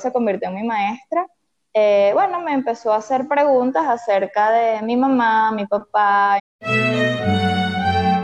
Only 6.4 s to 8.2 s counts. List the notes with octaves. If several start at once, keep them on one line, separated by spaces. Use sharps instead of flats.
B2 A3 E5
D#5
G2 F#3 A3 F#5
F#2 F#3 A3 G5